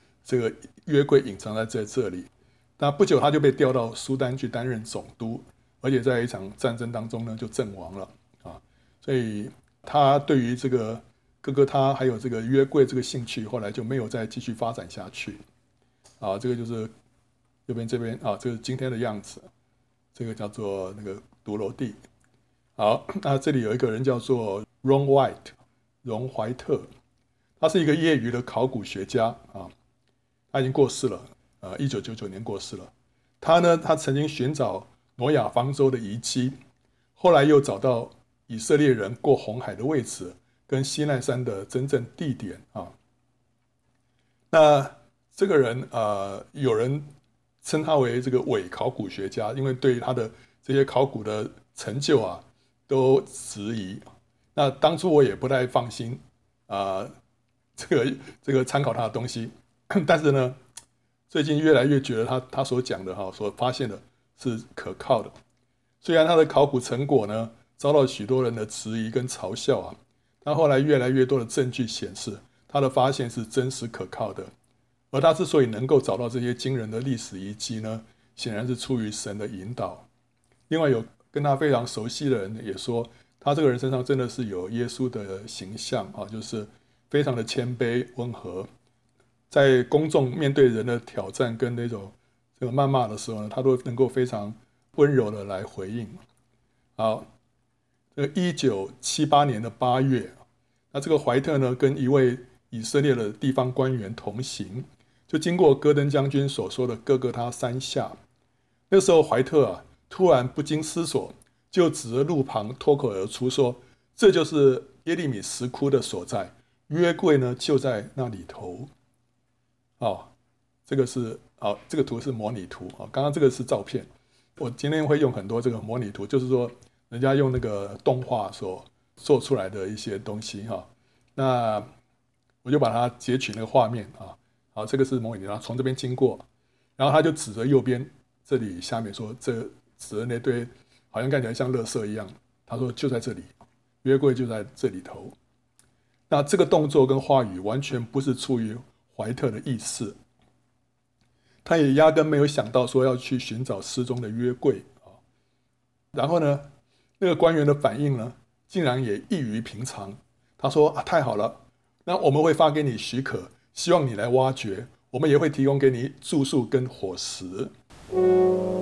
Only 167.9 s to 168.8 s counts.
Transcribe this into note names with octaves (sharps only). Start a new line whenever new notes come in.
G#2 F#3 F#4